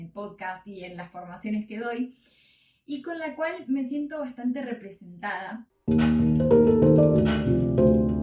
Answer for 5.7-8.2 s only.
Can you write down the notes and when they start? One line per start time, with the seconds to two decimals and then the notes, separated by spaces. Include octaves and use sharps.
5.88 D#2
6.19 D#3
6.40 C5
6.50 D#2 A#4
6.67 A4
6.82 D#3 C5
6.98 D5
7.14 D2
7.45 C3 F3
7.77 D2 C5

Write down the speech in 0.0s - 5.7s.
el podcast y en las formaciones que doy, y con la cual me siento bastante representada